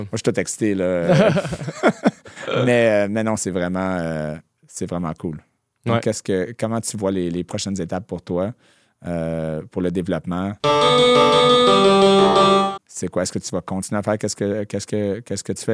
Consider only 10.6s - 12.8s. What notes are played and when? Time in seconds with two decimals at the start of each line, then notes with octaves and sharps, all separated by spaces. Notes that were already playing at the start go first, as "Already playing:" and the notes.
10.64 D3
10.81 B3
10.98 B3
11.15 D3
11.32 B3
11.50 B3
11.67 G3
11.84 G3
12.02 G3
12.19 D2
12.36 G3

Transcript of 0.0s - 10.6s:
Moi, je suis tout excité, là. Mais, euh, mais non, c'est vraiment, euh, c'est vraiment cool. Donc, Ouais. qu'est-ce que, comment tu vois les, les prochaines étapes pour toi, euh, pour le développement?